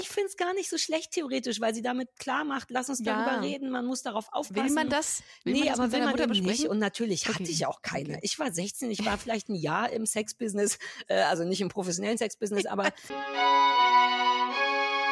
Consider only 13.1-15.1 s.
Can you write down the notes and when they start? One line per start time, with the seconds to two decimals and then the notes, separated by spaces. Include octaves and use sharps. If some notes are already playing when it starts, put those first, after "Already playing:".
Already playing: C#4 G#4
13.34 F#5 B5
13.73 B3 F#4
14.49 C#4 G#4 G#5 C#6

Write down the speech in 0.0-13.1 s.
ich finde es gar nicht so schlecht theoretisch, weil sie damit klar macht, lass uns Ja. darüber reden, man muss darauf aufpassen. Will man das? Will nee, man das aber will seiner man Mutter besprechen? nicht. Und natürlich hatte ich auch keine. Ich war 16, ich war vielleicht ein Jahr im Sexbusiness, äh, also nicht im professionellen Sexbusiness, aber